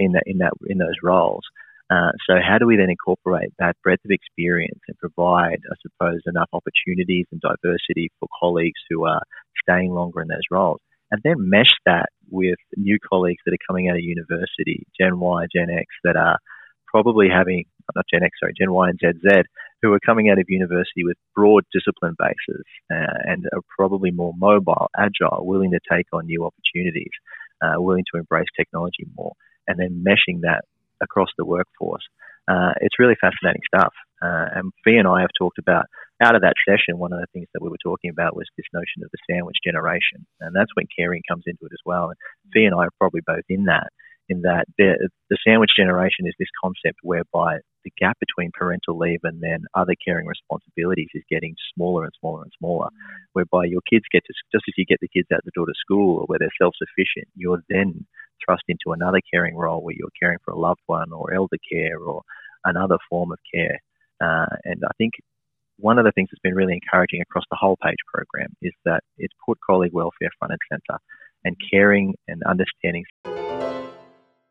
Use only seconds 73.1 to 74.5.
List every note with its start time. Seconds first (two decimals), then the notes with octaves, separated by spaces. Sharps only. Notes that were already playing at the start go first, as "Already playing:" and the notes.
73.25 F3 G#4 B4
73.36 F4 A4
73.48 C3 D5 F5
73.60 C5 E5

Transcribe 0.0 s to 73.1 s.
in that in that in those roles. Uh, so how do we then incorporate that breadth of experience and provide, I suppose, enough opportunities and diversity for colleagues who are staying longer in those roles? And then mesh that with new colleagues that are coming out of university, Gen Y, Gen X, that are probably having, not Gen X, sorry, Gen Y and Gen Z, who are coming out of university with broad discipline bases uh, and are probably more mobile, agile, willing to take on new opportunities, uh, willing to embrace technology more, and then meshing that across the workforce. Uh, it's really fascinating stuff. Uh, and Fee and I have talked about, out of that session, one of the things that we were talking about was this notion of the sandwich generation. And that's when caring comes into it as well. And Fee and I are probably both in that, in that the, the sandwich generation is this concept whereby the gap between parental leave and then other caring responsibilities is getting smaller and smaller and smaller, whereby your kids get to, just as you get the kids out the door to school or where they're self sufficient, you're then thrust into another caring role where you're caring for a loved one or elder care or another form of care. Uh, and I think one of the things that's been really encouraging across the whole PAIG program is that it's put colleague welfare front and centre. And caring and understanding